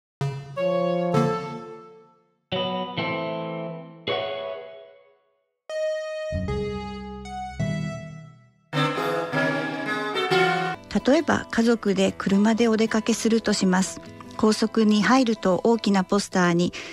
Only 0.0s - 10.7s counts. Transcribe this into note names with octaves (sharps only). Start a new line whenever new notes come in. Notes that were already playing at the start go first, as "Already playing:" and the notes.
C#3
F3 C#5
D3 A#3 A4
F#3 B3
E3 A3 C4
G#4 B4 C#5 D5 E5 F#5
D#5
E1 F#2
C2 G#4
F#5
B2 D#3 G3 E5
D3 C4 D4
G#2 E3 G#4
B2 D#3 C#4
G#3
F#4 A4
E3 F4 F#4